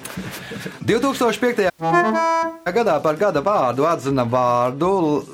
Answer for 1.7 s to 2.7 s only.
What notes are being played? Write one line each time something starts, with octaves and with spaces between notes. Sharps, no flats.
E3
F4
A3
E4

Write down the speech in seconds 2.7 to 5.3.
gadā par gada vārdu atzina vārdu,